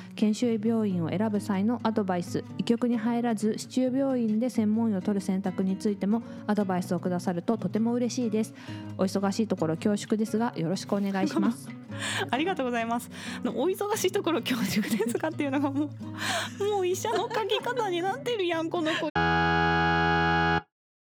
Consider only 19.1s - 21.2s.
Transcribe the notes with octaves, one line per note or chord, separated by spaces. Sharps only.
E2 G#4 F#5 G#5 F6